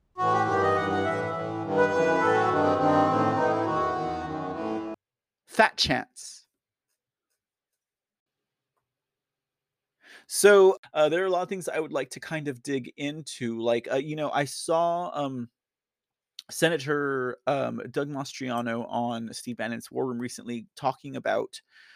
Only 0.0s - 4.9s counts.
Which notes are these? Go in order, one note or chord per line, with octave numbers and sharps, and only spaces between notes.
A2 E3 F#4
G4
G2 D#3 G4
D#5
G2 E3 F#5
F#5
A2 E3 E5
A2 E3
G2 D#3
B4
F#2 E3
A2 E3 A4
F#4
G2 D#3
C4
G2 D#3 C4
A2 E3
A2 E3 D#4
E4
E2 D#3 F#4
E2 D#3
F#2 D#3
A2 E3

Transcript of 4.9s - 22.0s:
Fat chance. So uh, there are a lot of things I would like to kind of dig into. Like, uh, you know, I saw um, Senator um, Doug Mastriano on Steve Bannon's War Room recently talking about